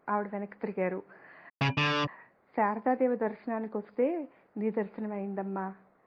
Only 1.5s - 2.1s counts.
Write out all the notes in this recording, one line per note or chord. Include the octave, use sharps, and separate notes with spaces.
C#3
D3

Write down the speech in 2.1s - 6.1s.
శారదాదేవి దర్శనానికి వస్తే నీ దర్శనం అయిందమ్మా